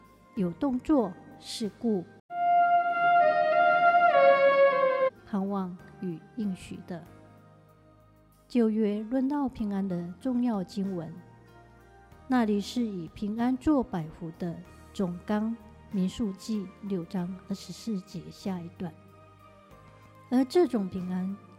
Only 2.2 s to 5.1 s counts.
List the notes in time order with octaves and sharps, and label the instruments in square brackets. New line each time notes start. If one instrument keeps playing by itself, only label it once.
[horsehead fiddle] F5
F5
D#5
F5
C#5
C5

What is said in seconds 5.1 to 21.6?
盼望与应许的。旧约论到平安的重要经文，那里是以平安做百福的总纲，民数记六章二十四节下一段。而这种平安，